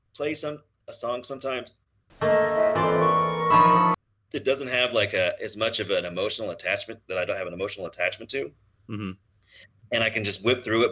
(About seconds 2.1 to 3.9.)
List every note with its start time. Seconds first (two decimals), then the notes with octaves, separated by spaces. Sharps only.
2.21 A3 A#3 D#5
2.56 A2 G#3 F4 E5
2.75 F2 E3 D5 C6
3.00 A#4 C#6
3.50 F3 D#4 C#5 E5 A5 B5